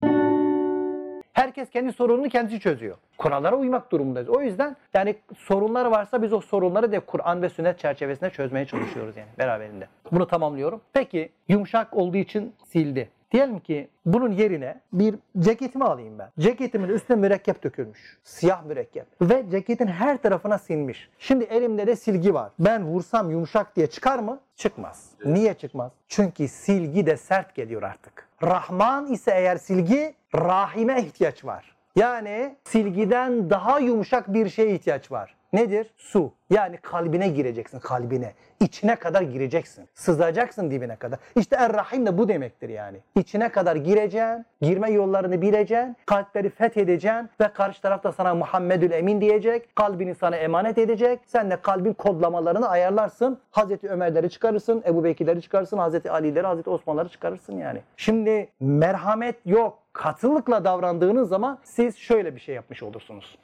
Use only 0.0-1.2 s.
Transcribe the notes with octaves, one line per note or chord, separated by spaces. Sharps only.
D4 F#4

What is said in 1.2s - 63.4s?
Herkes kendi sorununu kendisi çözüyor. Kurallara uymak durumundayız. O yüzden yani sorunlar varsa biz o sorunları de Kur'an ve sünnet çerçevesinde çözmeye çalışıyoruz yani beraberinde. Bunu tamamlıyorum. Peki yumuşak olduğu için sildi. Diyelim ki bunun yerine bir ceketimi alayım ben. Ceketimin üstüne mürekkep dökülmüş. Siyah mürekkep. Ve ceketin her tarafına sinmiş. Şimdi elimde de silgi var. Ben vursam yumuşak diye çıkar mı? Çıkmaz. Niye çıkmaz? Çünkü silgi de sert geliyor artık. Rahman ise eğer silgi rahime ihtiyaç var. Yani silgiden daha yumuşak bir şeye ihtiyaç var. Nedir? Su. Yani kalbine gireceksin, kalbine. İçine kadar gireceksin. Sızacaksın dibine kadar. İşte Er-Rahim de bu demektir yani. İçine kadar gireceksin, girme yollarını bileceksin, kalpleri fethedeceksin ve karşı taraf da sana Muhammedül Emin diyecek, kalbini sana emanet edecek. Sen de kalbin kodlamalarını ayarlarsın. Hazreti Ömerleri çıkarırsın, Ebu Bekirleri çıkarırsın, Hazreti Ali'leri, Hazreti Osman'ları çıkarırsın yani. Şimdi merhamet yok, katılıkla davrandığınız zaman siz şöyle bir şey yapmış olursunuz.